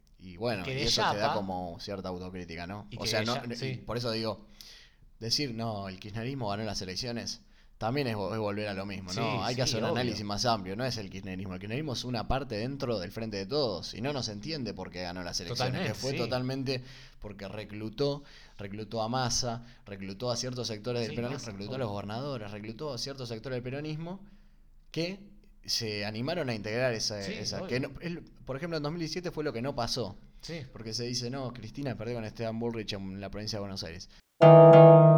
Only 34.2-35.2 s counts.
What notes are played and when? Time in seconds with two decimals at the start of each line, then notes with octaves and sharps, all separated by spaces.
34.41 D#3 E3
34.73 D#3